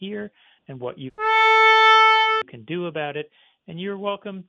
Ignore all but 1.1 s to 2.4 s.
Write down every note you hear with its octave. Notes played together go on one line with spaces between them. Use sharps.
A4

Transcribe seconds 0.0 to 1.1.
here and what you